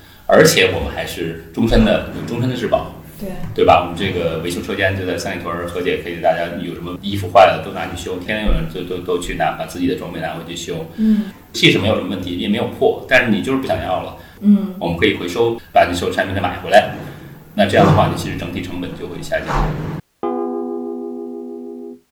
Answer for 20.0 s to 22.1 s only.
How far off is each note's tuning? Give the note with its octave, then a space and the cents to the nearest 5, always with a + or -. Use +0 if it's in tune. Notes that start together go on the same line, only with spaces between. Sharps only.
B3 +15 F4 -30 G#4 -40